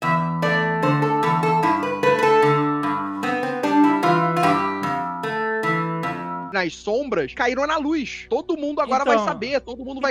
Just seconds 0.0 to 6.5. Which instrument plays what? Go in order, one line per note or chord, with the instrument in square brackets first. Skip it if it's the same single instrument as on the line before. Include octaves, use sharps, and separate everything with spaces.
[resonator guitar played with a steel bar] E2 E5
A3 D5
D3 C5
A4
E2 A4
A4
G2 E4
B4
A3 B4
B4
A4
D3
G2
B3 C4
C4
G3 D4
E4
E3 F4
F4
G2 G4
F2
A3
E3
F2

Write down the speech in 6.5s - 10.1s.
nas sombras, caíram na luz. Todo mundo agora Então- vai saber, todo mundo vai